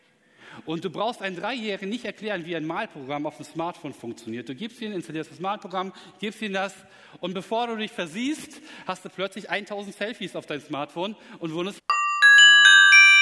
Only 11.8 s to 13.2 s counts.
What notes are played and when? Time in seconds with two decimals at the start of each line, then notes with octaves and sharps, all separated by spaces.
11.90 D6
12.22 G#6
12.38 F#7
12.65 G6
12.92 D7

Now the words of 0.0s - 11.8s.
Und du brauchst einen Dreijährigen nicht erklären, wie ein Malprogramm auf dem Smartphone funktioniert. Du gibst ihm, installierst das Malprogramm, gibst ihm das und bevor du dich versiehst, hast du plötzlich 1000 Selfies auf dein Smartphone und wunderst